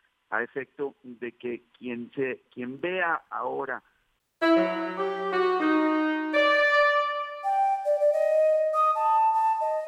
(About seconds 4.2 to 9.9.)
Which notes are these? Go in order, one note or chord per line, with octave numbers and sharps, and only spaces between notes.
E4
F#3
G4
F#4
D#4
D5
G5
D5
D5
D#5
D#6
A5
A5
D#5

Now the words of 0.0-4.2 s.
a efecto de que quien se quien vea ahora